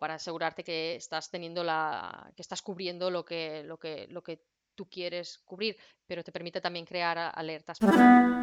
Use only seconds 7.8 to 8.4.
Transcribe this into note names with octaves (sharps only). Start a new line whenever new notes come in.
A3
G3
E4
B3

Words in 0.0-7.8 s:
para asegurarte que estás teniendo la que estás cubriendo lo que lo que lo que tú quieres cubrir, pero te permite también crear alertas